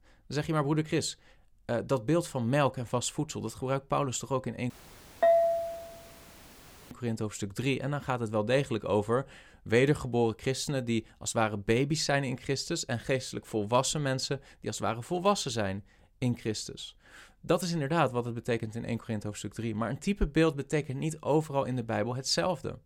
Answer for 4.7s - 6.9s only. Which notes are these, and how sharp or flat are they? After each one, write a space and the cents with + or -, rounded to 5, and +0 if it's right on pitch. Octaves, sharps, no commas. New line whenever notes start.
E5 +30